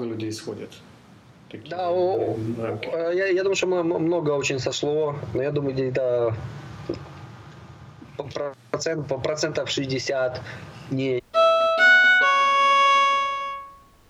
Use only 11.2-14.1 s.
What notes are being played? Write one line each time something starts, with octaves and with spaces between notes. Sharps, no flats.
E5
F#5
C#5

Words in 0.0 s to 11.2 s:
людей сходят. Такие да, рамки. Я, я думаю, что много очень сошло, но я думаю, где-то по, процент, по процентов 60 не,